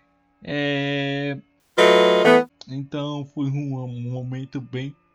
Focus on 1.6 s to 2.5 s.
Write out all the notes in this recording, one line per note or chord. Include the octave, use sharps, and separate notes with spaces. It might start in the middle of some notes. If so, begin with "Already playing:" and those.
F#3 A3 F4 B4 D#5
E3 A3 B3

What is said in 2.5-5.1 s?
então foi um, um, momento bem,